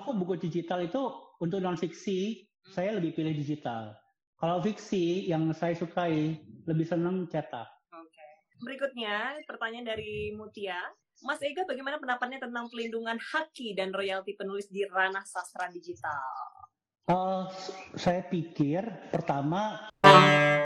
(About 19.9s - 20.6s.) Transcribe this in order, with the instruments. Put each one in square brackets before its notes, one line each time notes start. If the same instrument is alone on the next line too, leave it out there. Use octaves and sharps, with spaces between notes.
[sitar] D3 [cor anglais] G3
[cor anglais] F#3